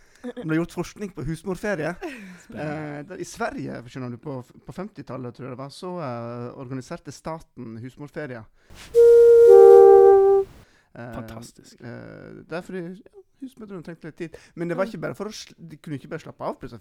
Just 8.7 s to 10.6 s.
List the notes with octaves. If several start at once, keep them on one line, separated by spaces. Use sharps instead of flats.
A#4
G4